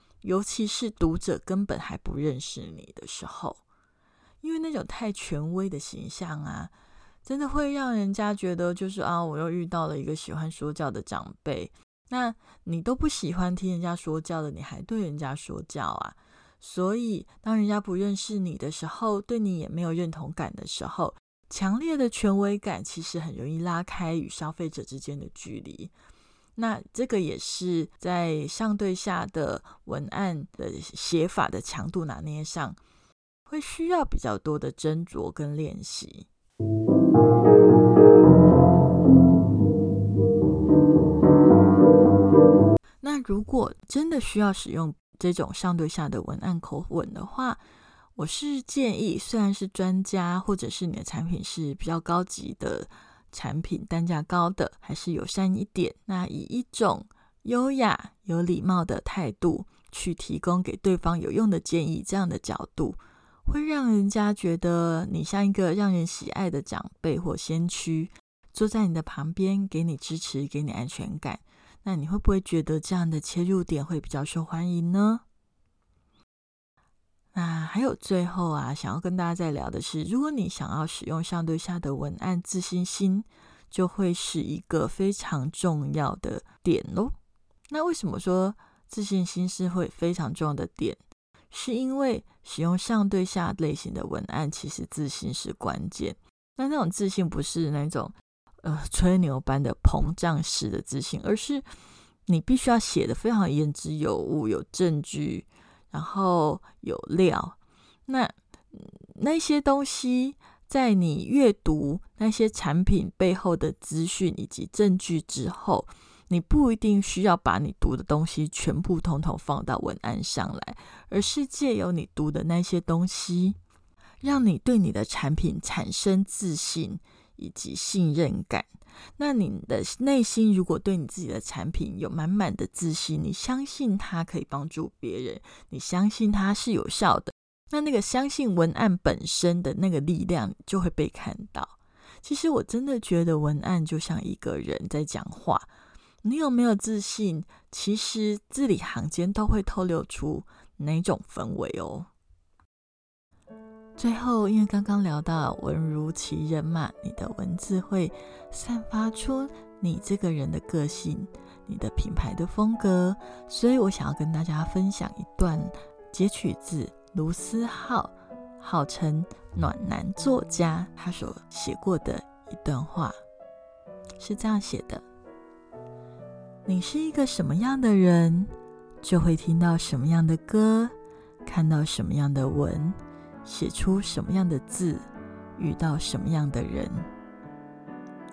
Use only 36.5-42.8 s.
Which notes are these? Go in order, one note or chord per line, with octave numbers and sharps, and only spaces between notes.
A2
E3 G3 C4 D#4
A#2
F#3 A#3 D#4 G#4
A#2
F#3 A#3 D#4 G#4
F1
F2 C3 F3
F1
F2 C3 F3
G#1
G2 D#3 G3 A#3
G#1
G2 D#3 G3 A#3
D#2
D3 F#3 B3 D#4
D#2
D3 F#3 B3 D#4
G2
D#3 G3 B3 D4
G2
D#3 G3 B3 D4
A2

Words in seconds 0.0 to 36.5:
尤其是读者根本还不认识你的时候，因为那种太权威的形象啊，真的会让人家觉得就是啊，我又遇到了一个喜欢说教的长辈。那你都不喜欢听人家说教的，你还对人家说教啊？所以当人家不认识你的时候，对你也没有认同感的时候，强烈的权威感其实很容易拉开与消费者之间的距离。那这个也是在上对下的文案的写法的强度拿捏上，会需要比较多的斟酌跟练习。